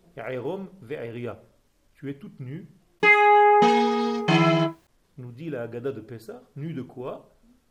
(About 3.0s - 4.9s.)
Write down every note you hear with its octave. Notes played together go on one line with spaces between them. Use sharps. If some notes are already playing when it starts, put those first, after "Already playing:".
G#4
A#3
D#3 E4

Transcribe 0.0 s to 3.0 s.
Ya'erom, Ve'eria. Tu es toute nue,